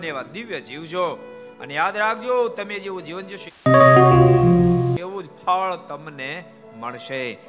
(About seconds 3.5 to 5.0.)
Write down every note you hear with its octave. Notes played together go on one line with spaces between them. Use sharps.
C3 D#5
C#5
C3 D#5
C3 F#4
C#2 F4
C#2
F3
C3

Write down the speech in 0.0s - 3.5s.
એવા દિવ્ય જીવજો અને યાદ રાખજો, તમે જેવું જીવન જીવશો